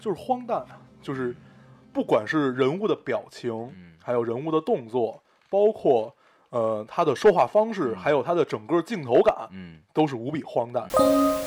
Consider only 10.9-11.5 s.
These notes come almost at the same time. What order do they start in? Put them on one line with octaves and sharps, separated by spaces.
C5 D#5 C#4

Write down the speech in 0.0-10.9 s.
就是荒诞啊，就是不管是人物的表情，嗯还有人物的动作，包括呃他的说话方式，嗯还有他的整个镜头感，嗯都是无比荒诞的。